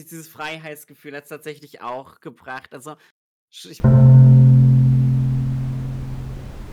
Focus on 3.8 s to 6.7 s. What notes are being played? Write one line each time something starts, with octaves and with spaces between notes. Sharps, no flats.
C3 A3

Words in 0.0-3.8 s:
nicht, dieses Freiheitsgefühl hat es tatsächlich auch gebracht. Also ich